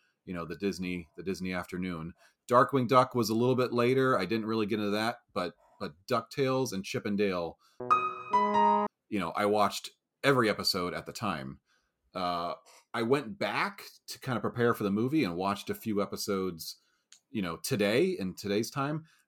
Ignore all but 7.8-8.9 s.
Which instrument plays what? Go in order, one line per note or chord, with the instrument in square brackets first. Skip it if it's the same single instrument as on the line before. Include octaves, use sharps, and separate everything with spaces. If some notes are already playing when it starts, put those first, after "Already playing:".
Already playing: [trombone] B2
[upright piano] D#6
[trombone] G#3 [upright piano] B5
[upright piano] A#5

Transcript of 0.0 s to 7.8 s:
you know, the Disney the Disney afternoon. Darkwing Duck was a little bit later. I didn't really get into that, but but DuckTales and Chip and Dale,